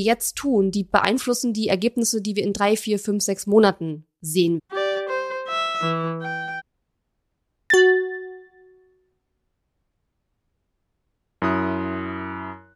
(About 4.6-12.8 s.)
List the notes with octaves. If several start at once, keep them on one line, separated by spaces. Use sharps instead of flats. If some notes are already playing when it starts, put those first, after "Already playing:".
G4 D5
C5
E5
E3
G5
F#4 A6
F#2 E4 D#6 F#6